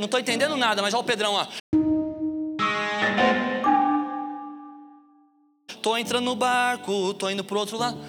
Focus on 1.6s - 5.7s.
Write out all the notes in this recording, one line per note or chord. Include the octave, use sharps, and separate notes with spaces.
D#4
G#3 C#6 D#6 E6
A6 A#6
G#3 A3 B3 F4 B4 C5 F#5
C#4 D4 D6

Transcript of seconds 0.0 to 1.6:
Não estou entendendo nada, mas ó o Pedrão, ó.